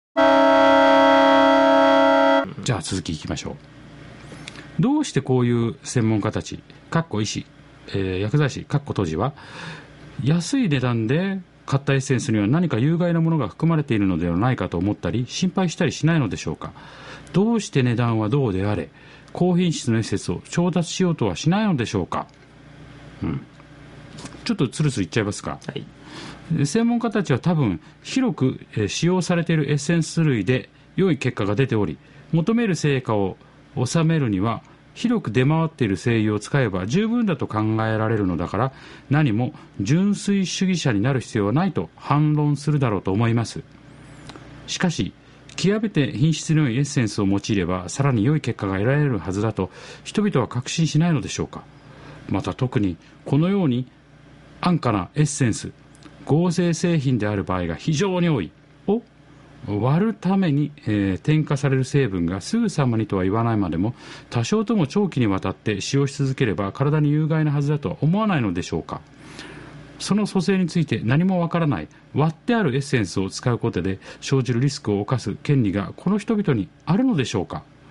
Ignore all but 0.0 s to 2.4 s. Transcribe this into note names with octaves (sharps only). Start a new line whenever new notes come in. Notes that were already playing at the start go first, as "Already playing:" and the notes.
C#4 D#4 E5